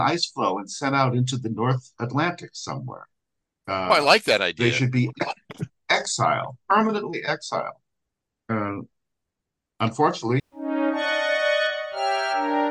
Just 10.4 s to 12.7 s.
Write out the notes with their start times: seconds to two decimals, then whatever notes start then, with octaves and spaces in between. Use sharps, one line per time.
10.54 C#4 D#4
10.92 D5 D#5 F5 F#5 A5 C#6
11.22 D5
11.93 G4 C#5 E5 G5 A#5 F6
12.33 D4 A#4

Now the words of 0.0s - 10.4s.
ice floe and sent out into the North Atlantic somewhere. Uh, oh, I like that idea. They should be exiled, permanently exiled. And unfortunately,